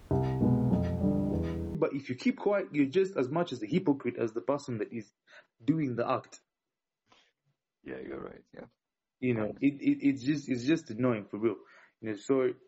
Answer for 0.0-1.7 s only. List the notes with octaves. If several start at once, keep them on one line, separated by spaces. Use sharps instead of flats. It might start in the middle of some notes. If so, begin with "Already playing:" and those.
C2
B2 G#3 B3
F2
D3 G3
E2